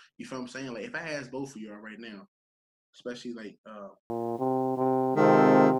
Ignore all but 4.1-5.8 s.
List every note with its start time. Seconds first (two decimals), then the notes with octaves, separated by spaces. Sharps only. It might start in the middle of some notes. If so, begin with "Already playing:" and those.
Already playing: A#2
4.39 C3
4.77 C3
5.16 C3 D#3 G#3 C4 F4 A4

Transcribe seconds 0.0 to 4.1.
You feel what I'm saying? Like if I ask both of y'all right now, especially like uh